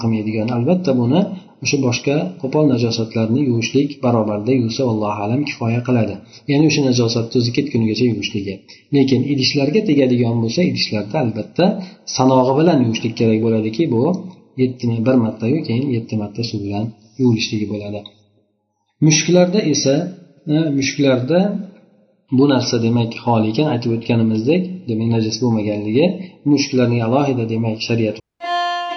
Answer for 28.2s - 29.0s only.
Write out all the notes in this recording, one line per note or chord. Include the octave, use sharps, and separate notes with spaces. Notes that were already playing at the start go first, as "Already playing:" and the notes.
F4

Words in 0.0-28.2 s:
qilmaydigan albatta buni o'sha boshqa qo'pol najosatlarni yuvishlik barobarida yuvsa allohu alam kifoya qiladi. Ya'ni o'sha najosatni o'zi ketgunigacha yuvishligi. Lekin idishlarga tegadigan bo'lsa idishlarda albatta sanog'i bilan yuvishlik kerak bo'ladiki bu yetti bir martayu keyin yetti marta suv bilan yuvilishligi bo'ladi. Mushuklarda esa e, mushuklarda bu narsa demak hol ekan aytib o'tganimizdek demak najas bo'lmaganligi mushuklarning alohida demak shariat